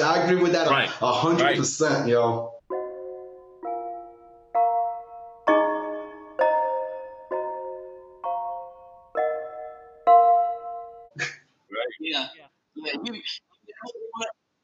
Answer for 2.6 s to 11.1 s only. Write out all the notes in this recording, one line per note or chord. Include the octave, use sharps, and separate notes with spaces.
F#4 C5 D#5 F#5
F4 A#4 F5 G#5
A#4 F5 A#5 C#6
D#4 G#4 D#5 A#5 C#6
C5 D#5 A#5
F#4 C5 D#5 A#5
C5 F5 A#5 C#6
A#4 D#5 F#5
A#4 F5 C6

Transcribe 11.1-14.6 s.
Right. Yeah. Yeah. You,